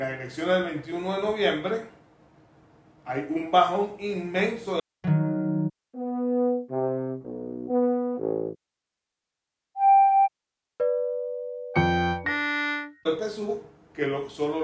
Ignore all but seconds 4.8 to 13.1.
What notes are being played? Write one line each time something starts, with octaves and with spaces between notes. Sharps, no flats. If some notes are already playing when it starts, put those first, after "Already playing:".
D#3 F#3
B3
C3
B1
B3
A1
G5
B4 D5
F2 G5 C#7
D4 A#6